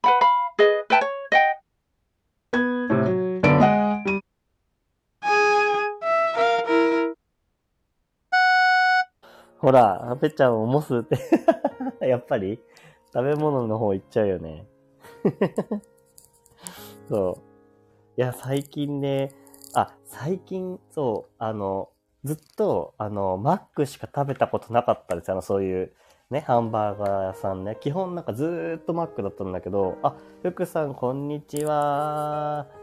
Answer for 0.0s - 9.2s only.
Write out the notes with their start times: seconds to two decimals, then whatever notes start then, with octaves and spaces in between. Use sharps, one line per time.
0.04 B4 F#5 B5
0.21 F5 B5
0.59 G#4 B4 D#5
0.90 B4 E5 G5 A5
1.01 C#5
1.32 D#5 F#5 G5
2.53 B3 G#6
2.90 A2 C3
3.06 F#3
3.43 B1 F#2 D3 B3 D5 D7
3.60 G#3 D#5 F#5
4.05 G3 D#7
5.24 G#4 G#5
6.03 E5
6.35 A#4 F5
6.66 E4 A#4
8.33 F#5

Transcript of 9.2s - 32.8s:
ほら、ぺちゃんもモスってやっぱり食べ物の方行っちゃうよね。そう。いや、最近ね、あ、最近、そう、あの、ずっと、あの、マックしか食べたことなかったですあの、そういう、ね、ハンバーガー屋さんね。基本なんかずーっとマックだったんだけど、あ、福さんこんにちは。